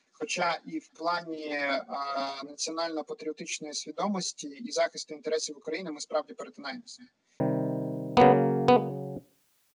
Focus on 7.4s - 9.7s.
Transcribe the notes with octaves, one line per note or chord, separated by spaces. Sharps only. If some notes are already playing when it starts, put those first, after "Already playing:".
Already playing: C3 D#3 G3
C#3 F#3 A#3 B3
B3